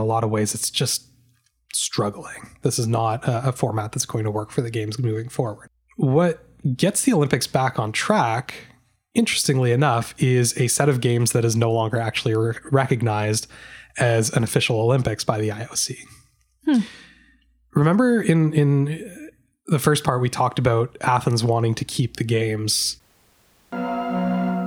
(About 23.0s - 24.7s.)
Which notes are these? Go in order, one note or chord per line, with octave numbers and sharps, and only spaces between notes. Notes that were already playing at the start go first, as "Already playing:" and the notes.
F#3 B3 F5
F#3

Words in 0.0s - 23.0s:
a lot of ways, it's just struggling. This is not a, a format that's going to work for the games moving forward. What gets the Olympics back on track interestingly enough, is a set of games that is no longer actually re- recognized as an official Olympics by the IOC. Hmm. Remember in in the first part we talked about Athens wanting to keep the games